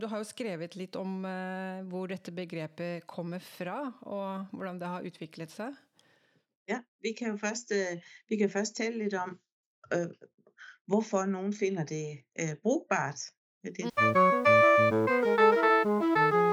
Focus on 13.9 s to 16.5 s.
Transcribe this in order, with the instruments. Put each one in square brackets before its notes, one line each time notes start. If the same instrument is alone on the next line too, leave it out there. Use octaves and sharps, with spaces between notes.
[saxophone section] A2 D5
F#3 C#5
B3
A2 D5
E4
A2
A2
B3 C5
G#3 A#4
G#3 A4
E4 A#4
A4
E4
G#3
E4
D#3 A4
F3 G#4